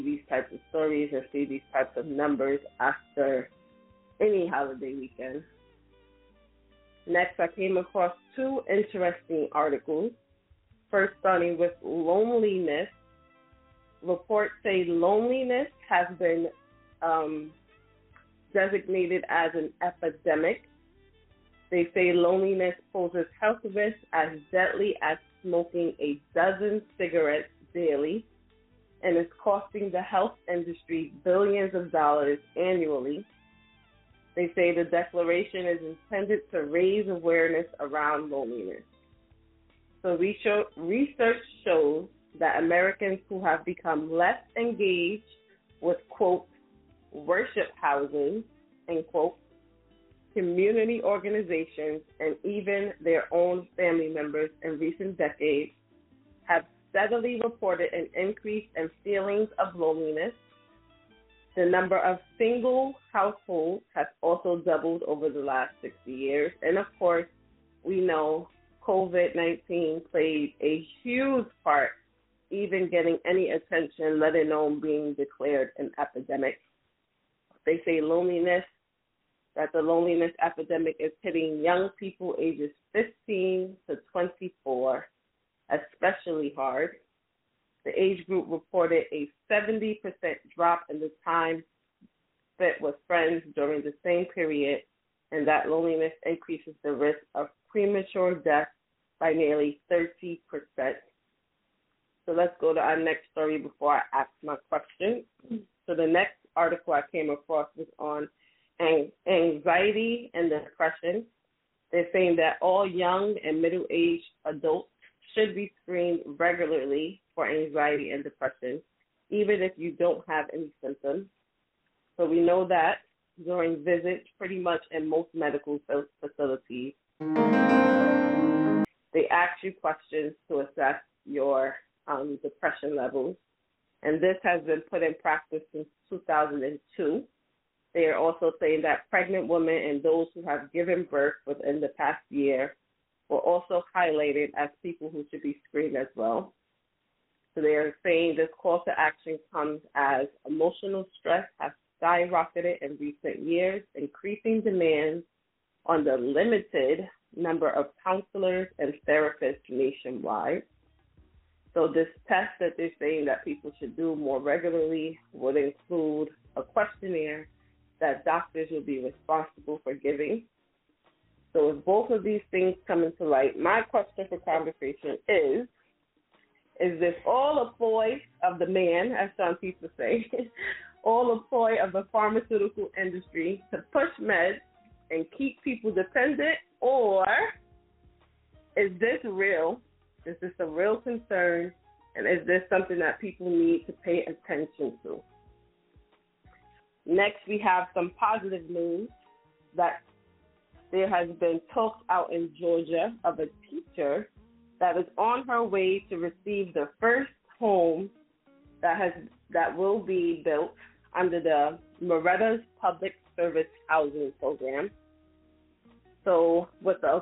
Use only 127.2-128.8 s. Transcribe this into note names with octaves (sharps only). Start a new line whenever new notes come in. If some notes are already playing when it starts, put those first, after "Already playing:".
Already playing: D#3
G#3 A#3
C4
G2 C4
D4
D#3
G#3